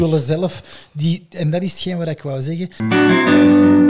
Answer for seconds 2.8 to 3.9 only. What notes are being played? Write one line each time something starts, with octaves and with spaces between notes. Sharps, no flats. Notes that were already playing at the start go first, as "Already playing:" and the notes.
Already playing: A2
F#3 D4 F#4
F#3 C4 E4
G2 B3 D4
G2
F#3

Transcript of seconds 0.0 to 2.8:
willen zelf... Die, en dat is hetgeen wat ik wou zeggen.